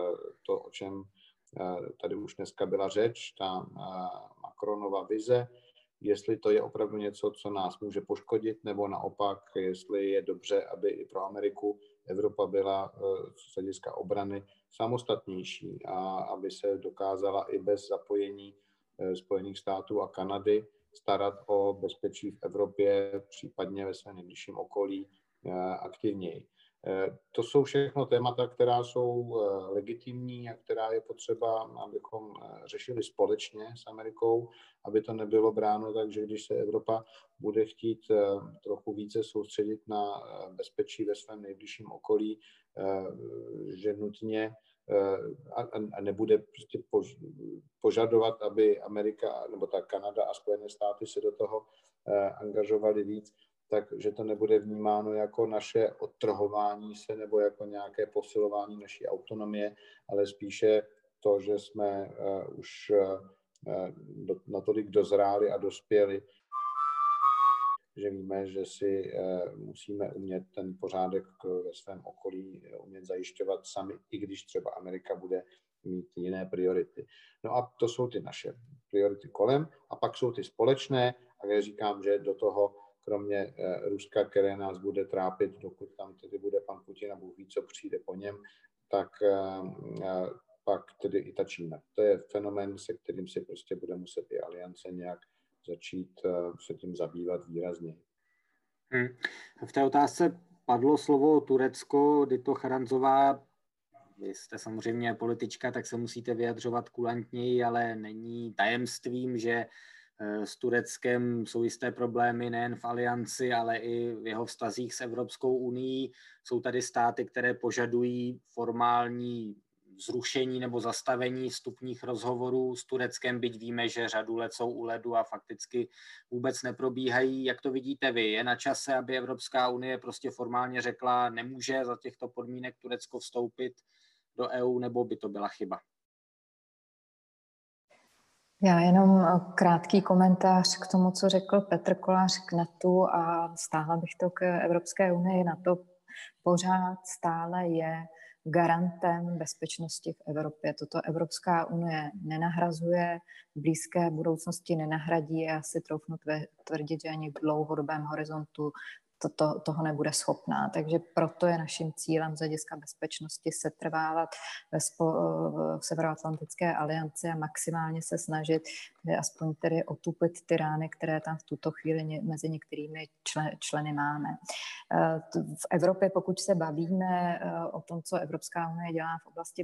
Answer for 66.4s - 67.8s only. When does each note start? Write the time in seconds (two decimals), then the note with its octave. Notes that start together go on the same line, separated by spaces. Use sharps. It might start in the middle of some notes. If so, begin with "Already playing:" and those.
66.53 C6 D6
66.75 D6 E6
67.21 C#6 D#6